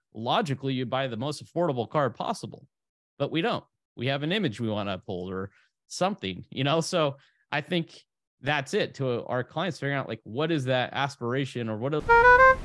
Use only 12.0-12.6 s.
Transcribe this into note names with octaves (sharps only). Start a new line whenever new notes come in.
A#4
B4
C5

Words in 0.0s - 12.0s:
Logically, you buy the most affordable car possible, but we don't. We have an image we want to uphold or something, you know? So I think that's it to our clients figuring out like what is that aspiration or what are